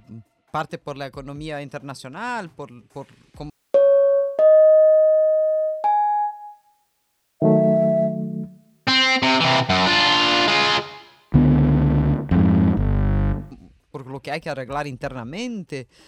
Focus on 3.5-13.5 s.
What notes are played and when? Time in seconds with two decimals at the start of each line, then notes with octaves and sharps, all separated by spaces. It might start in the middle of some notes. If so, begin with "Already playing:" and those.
3.74 C#5
4.39 D#5
5.84 G#5
7.42 D#3 F#3 A3 E5
8.88 C4
9.23 C3
9.40 C3 E3
9.69 F#2
9.86 D4 F4
10.48 G#3 F4
11.34 C#2 D3 B3
12.31 F2 G#2
12.77 G1